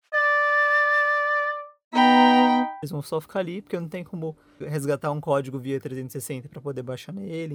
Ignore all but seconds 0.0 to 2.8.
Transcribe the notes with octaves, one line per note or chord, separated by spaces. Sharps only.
D5 A6
B3 D#4 G5 A#5 B5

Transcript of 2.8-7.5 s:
Eles vão só ficar ali, porque eu não tenho como resgatar um código via 360 para poder baixar nele.